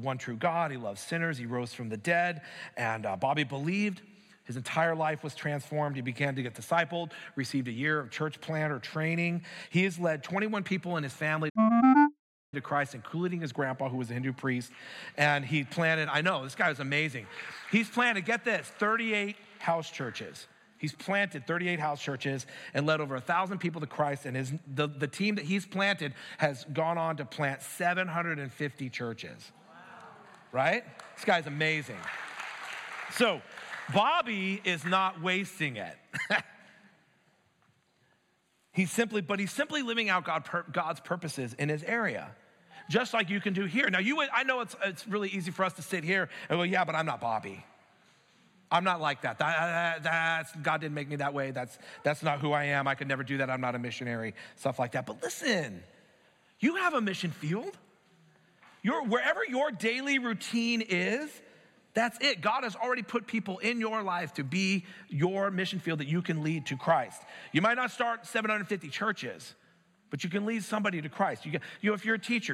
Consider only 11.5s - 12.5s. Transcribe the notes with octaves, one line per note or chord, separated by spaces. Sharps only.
A3
A#3
C4
D4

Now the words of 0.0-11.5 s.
one true God. He loves sinners. He rose from the dead. And uh, Bobby believed. His entire life was transformed. He began to get discipled, received a year of church planter training. He has led 21 people in his family